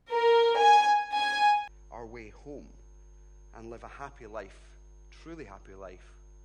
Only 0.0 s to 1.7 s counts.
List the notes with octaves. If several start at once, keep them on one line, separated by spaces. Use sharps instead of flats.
A#4
G#5
G#5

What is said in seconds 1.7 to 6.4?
our way home and live a happy life, truly happy life,